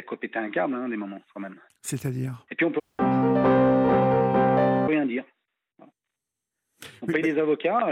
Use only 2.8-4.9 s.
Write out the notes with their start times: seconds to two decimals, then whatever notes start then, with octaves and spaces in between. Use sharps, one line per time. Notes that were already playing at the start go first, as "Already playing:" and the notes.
2.99 C3 G3 C4 G4
3.22 A#4
3.35 D5
3.44 C3 G3 C4 G4 C5
3.84 A#4
3.89 C3 G3 C4 G4 C5
4.01 C5
4.11 A#4
4.34 C3 G3 C4 G4 C5
4.56 A#4 D5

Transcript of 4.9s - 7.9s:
rien dire. On paye des avocats.